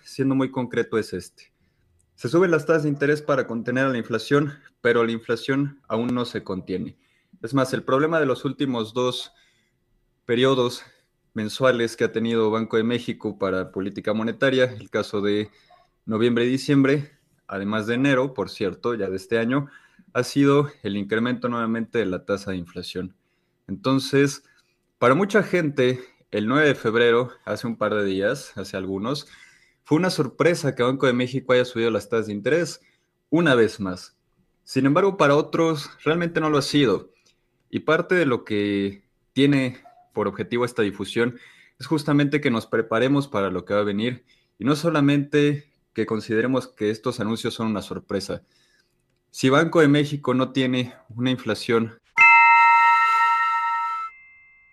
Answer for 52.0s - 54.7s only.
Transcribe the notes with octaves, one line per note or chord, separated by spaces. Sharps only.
A#5 E6 C7 E7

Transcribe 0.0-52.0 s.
siendo muy concreto, es este. Se suben las tasas de interés para contener a la inflación, pero la inflación aún no se contiene. Es más, el problema de los últimos dos periodos mensuales que ha tenido Banco de México para política monetaria, el caso de noviembre y diciembre, además de enero, por cierto, ya de este año, ha sido el incremento nuevamente de la tasa de inflación. Entonces, para mucha gente, el 9 de febrero, hace un par de días, hace algunos, fue una sorpresa que Banco de México haya subido las tasas de interés una vez más. Sin embargo, para otros realmente no lo ha sido. Y parte de lo que tiene por objetivo esta difusión es justamente que nos preparemos para lo que va a venir y no solamente que consideremos que estos anuncios son una sorpresa. Si Banco de México no tiene una inflación